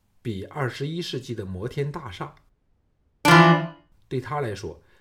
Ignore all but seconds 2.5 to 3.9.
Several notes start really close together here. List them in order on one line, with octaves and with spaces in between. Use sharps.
D4 F3 E3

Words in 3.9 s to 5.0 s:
对他来说。